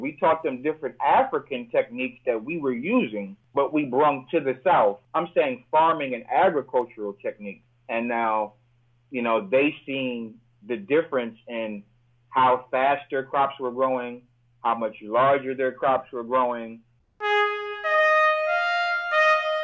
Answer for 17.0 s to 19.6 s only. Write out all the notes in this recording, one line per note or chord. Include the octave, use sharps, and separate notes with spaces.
G#4
D#5
F5
D#5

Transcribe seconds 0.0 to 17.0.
We taught them different African techniques that we were using, but we brung to the South. I'm saying farming and agricultural techniques. And now, you know, they seen the difference in how fast their crops were growing, how much larger their crops were growing,